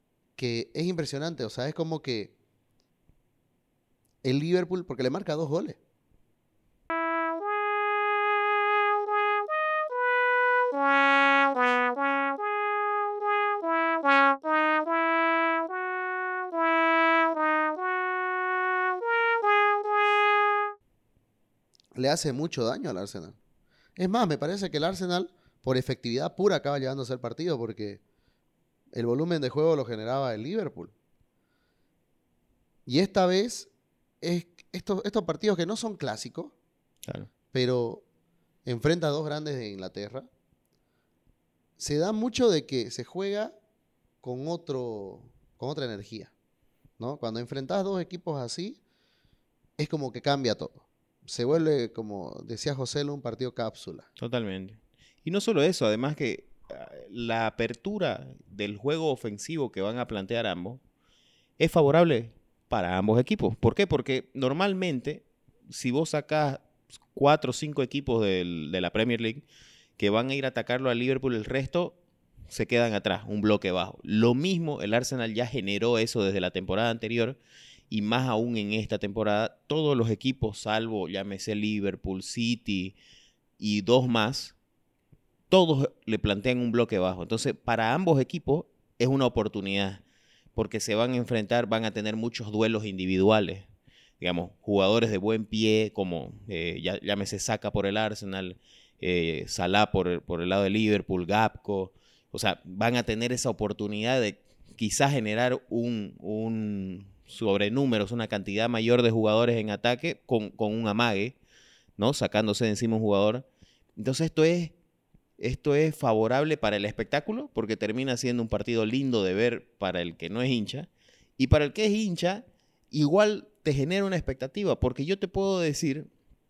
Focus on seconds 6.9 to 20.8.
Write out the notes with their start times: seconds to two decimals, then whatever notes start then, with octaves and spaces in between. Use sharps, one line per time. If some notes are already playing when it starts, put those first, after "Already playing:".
Already playing: E4
7.41 G#4
9.06 G#4
9.48 D#5
9.90 B4
10.72 C#4
11.55 B3
11.96 C#4
12.38 G#4
13.20 G#4
13.62 E4
14.03 C#4
14.45 D#4
14.86 E4
15.69 F#4
16.52 E4
17.34 D#4
17.77 F#4
19.01 A#4
19.42 G#4
19.83 G#4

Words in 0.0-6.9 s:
que es impresionante. O sea, es como que el Liverpool, porque le marca dos goles,